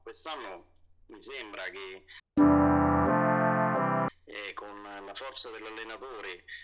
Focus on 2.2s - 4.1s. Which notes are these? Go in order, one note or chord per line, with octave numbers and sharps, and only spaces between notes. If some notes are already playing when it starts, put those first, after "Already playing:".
E2 C3 E3 G3 D4
C3 F3 A3
C3 E3 G3 C4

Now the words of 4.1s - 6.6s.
eh, con la forza dell'allenatore